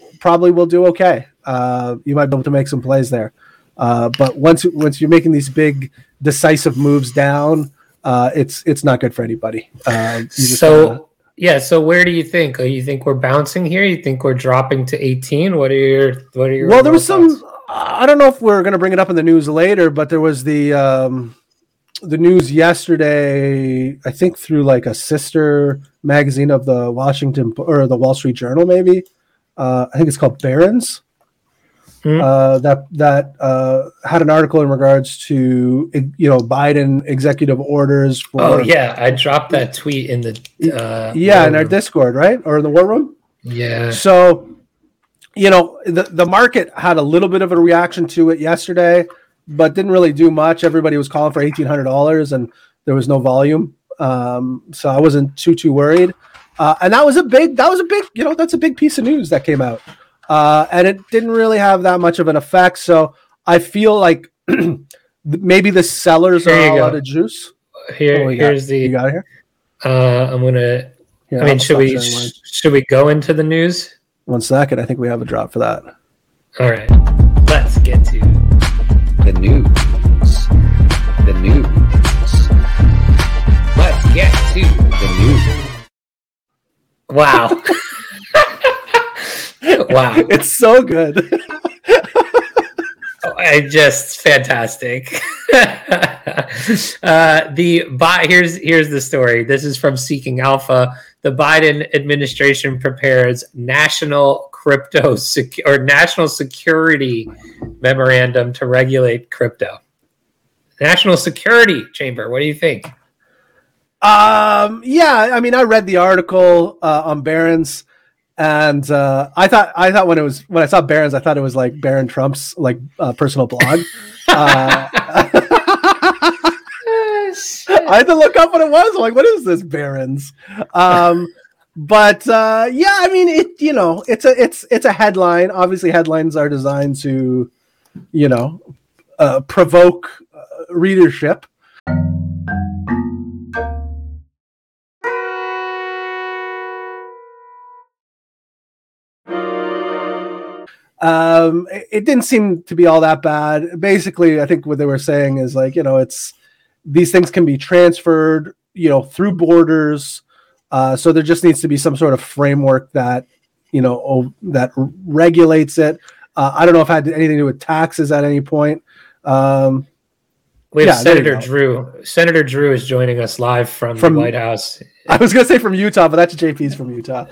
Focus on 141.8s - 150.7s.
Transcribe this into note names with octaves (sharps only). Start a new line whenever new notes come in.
F#2 D#3 F3 B3 D#5
F2 G3
C#3 A#3 B3 F4
D2 A#4 F5 A#5 D6 G6
F#4 A#4 B4
F#3 D#4 F4 A#4 D5 D#5